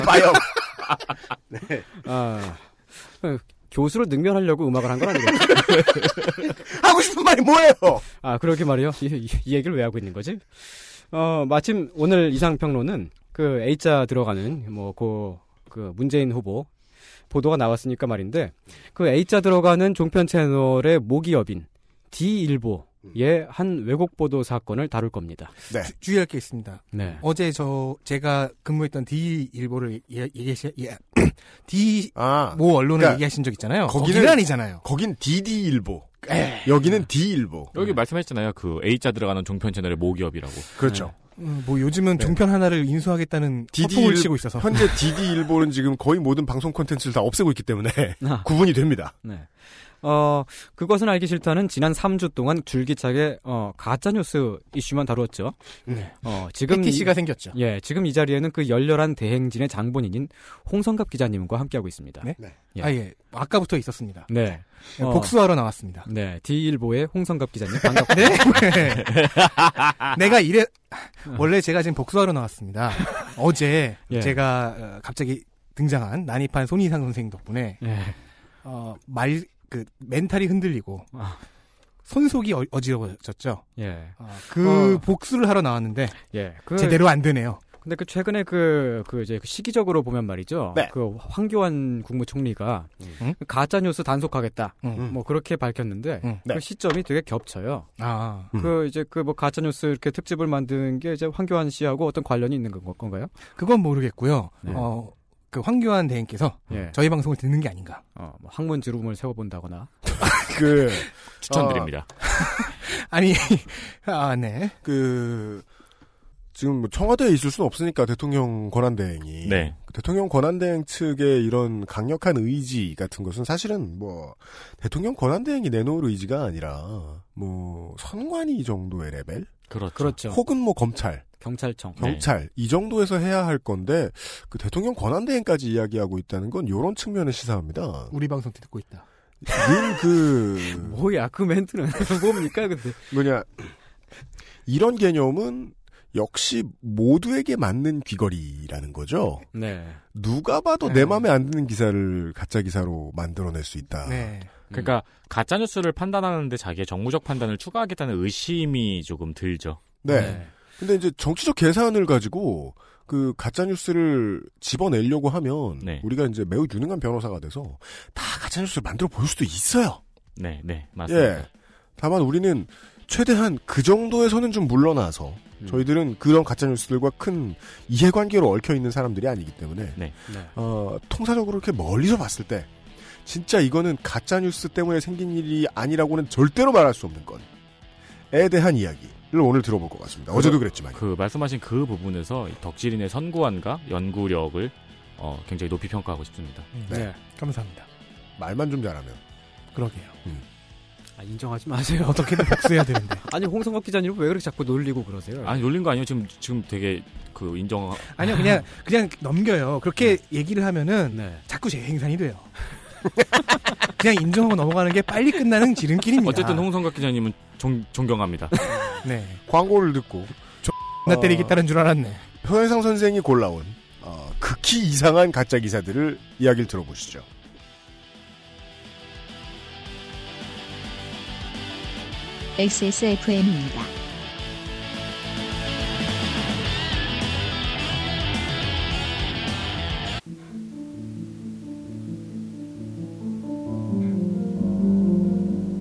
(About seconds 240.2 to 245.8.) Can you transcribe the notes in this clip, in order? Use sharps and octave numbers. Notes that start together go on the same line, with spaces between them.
E3
A3
D4
A2
E3
A3
D4
A2
E3
A3
D4
A2
E3
A3
D4
A2
G2
F3
A#3
G1
G2
F3
A#3
G1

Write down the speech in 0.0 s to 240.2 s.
빠염. 아 어, 교수를 능멸하려고 음악을 한 건 아니겠죠? 하고 싶은 말이 뭐예요? 아 그러게 말이요. 이, 이- 이 얘기를 왜 하고 있는 거지? 어 마침 오늘 이상평론은 그 A자 들어가는 뭐그 그 문재인 후보 보도가 나왔으니까 말인데 그 A자 들어가는 종편 채널의 모기업인 D일보의 한 왜곡 보도 사건을 다룰 겁니다. 네. 주- 주의할 게 있습니다. 네. 어제 저 제가 근무했던 D 일보를 예- 얘기하시 예. D 아 모 언론을 그러니까 얘기하신 적 있잖아요. 거기는- 아니잖아요. 거긴 DD일보. 여기는 D일보. 여기 말씀하셨잖아요. 그 A자 들어가는 종편 채널의 모기업이라고. 그렇죠. 음, 뭐 요즘은 종편 하나를 인수하겠다는 일- 치고 있어서 현재 DD일보는 지금 거의 모든 방송 콘텐츠를 다 없애고 있기 때문에 아. 구분이 됩니다. 네. 어, 그것은 알기 싫다는 지난 3주 동안 줄기차게, 어, 가짜 뉴스 이슈만 다루었죠. 네. 어, 지금. PTC가 이- 생겼죠. 예, 지금 이 자리에는 그 열렬한 대행진의 장본인인 홍성갑 기자님과 함께하고 있습니다. 네? 네. 예. 아 예, 아까부터 있었습니다. 네. 예, 어, 복수하러 나왔습니다. 네, D일보의 홍성갑 기자님 반갑습니다. 네? 내가 이래 원래 제가 지금 복수하러 나왔습니다. 어제 예. 제가 어, 갑자기 등장한 난입한 손희상 선생님 덕분에 예. 어, 말 그 멘탈이 흔들리고 아. 손속이 어, 어지러워졌죠. 예. 어, 그 어. 복수를 하러 나왔는데 예. 그, 제대로 안 되네요. 근데 그 최근에 그, 그 이제 그 시기적으로 보면 말이죠. 네. 그 황교안 국무총리가 응? 가짜 뉴스 단속하겠다. 응. 뭐 그렇게 밝혔는데 응. 그 네. 시점이 되게 겹쳐요. 아 음. 그 이제 그 뭐 가짜 뉴스 이렇게 특집을 만든 게 이제 황교안 씨하고 어떤 관련이 있는 건- 건가요? 그건 모르겠고요. 네. 어 그 황교안 대행께서 예. 저희 방송을 듣는 게 아닌가. 어, 뭐 학문 지rum을 세워본다거나. 그 추천드립니다. 아니, 아, 네. 그 지금 뭐 청와대에 있을 수는 없으니까 대통령 권한대행이 네. 그 대통령 권한대행 측의 이런 강력한 의지 같은 것은 사실은 뭐 대통령 권한대행이 내놓을 의지가 아니라 뭐 선관위 정도의 레벨 그렇죠. 그렇죠. 혹은 뭐 검찰 경찰청. 경찰 이 정도에서 해야 할 건데 그 대통령 권한대행까지 이야기하고 있다는 건 이런 측면의 시사입니다. 우리 방송 듣고 있다. 늘 그 뭐야 그 멘트는 뭡니까 근데. 뭐냐 이런 개념은 역시 모두에게 맞는 귀걸이라는 거죠. 네. 누가 봐도 네. 내 마음에 안 드는 기사를 가짜 기사로 만들어낼 수 있다. 네. 그러니까 가짜 뉴스를 판단하는데 자기의 정무적 판단을 추가하겠다는 의심이 조금 들죠. 네. 근데 이제 정치적 계산을 가지고 그 가짜 뉴스를 집어내려고 하면 네. 우리가 이제 매우 유능한 변호사가 돼서 다 가짜 뉴스를 만들어 볼 수도 있어요. 네, 네, 맞습니다. 예. 다만 우리는 최대한 그 정도에서는 좀 물러나서 음. 저희들은 그런 가짜 뉴스들과 큰 이해관계로 얽혀 있는 사람들이 아니기 때문에 네. 네. 어, 통사적으로 이렇게 멀리서 봤을 때 진짜 이거는 가짜 뉴스 때문에 생긴 일이 아니라고는 절대로 말할 수 없는 건에 대한 이야기 를 오늘 들어볼 것 같습니다. 어제도 그랬지만 그 말씀하신 그 부분에서 이 덕질인의 선구안과 연구력을 어, 굉장히 높이 평가하고 싶습니다. 네. 감사합니다. 말만 좀 잘하면 그러게요. 아, 인정하지 마세요. 어떻게든 복수해야 되는데. 아니 홍성갑 기자님 왜 그렇게 자꾸 놀리고 그러세요? 아니 놀린 거 아니에요? 지금 지금 되게 그 인정. 아니요, 그냥, 그냥 넘겨요. 그렇게 얘기를 하면은 네. 자꾸 제 행산이 돼요. 그냥 인정하고 넘어가는 게 빨리 끝나는 지름길입니다. 어쨌든 홍성각 기자님은 존, 존경합니다. 네. 광고를 듣고 나 어, 때리겠다는 줄 알았네. 표현상 선생이 골라온 어, 극히 이상한 가짜 기사들을 이야기를 들어보시죠. XSFM입니다.